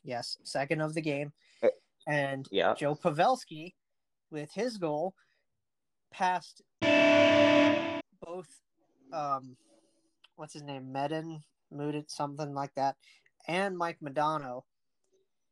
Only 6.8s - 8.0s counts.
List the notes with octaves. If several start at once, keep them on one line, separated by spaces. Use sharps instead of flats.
D4 E4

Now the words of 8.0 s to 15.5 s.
both um what's his name? Medin, Mooted, something like that, and Mike Modano.